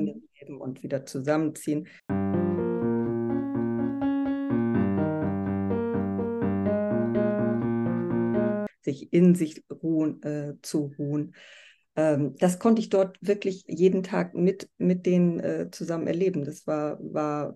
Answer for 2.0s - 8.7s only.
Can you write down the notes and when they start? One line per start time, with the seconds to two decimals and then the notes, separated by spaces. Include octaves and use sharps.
2.10 G2
2.34 F3
2.58 A#3
2.82 A#2
3.06 A#2
3.30 C#4
3.55 A#2
3.79 C#4
4.01 C#4
4.25 C#4
4.50 A#2
4.75 G2
4.97 D#3
5.22 G2
5.46 G2
5.70 A#3
5.94 G2
6.18 A#3
6.42 G2
6.66 G#3
6.91 A#2
7.15 G#3
7.39 A#2
7.62 A#2
7.86 F3
8.10 A#2
8.34 G#3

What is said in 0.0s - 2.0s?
dem Leben und wieder zusammenziehen,